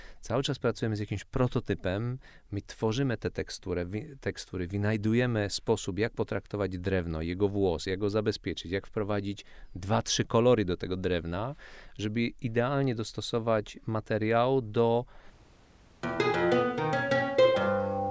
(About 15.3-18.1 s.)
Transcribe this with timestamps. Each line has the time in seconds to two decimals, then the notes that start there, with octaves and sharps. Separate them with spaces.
16.03 E2
16.20 G#4
16.34 F2
16.52 B3
16.78 D#3
16.93 C#4
17.11 C#4
17.38 C5
17.56 G2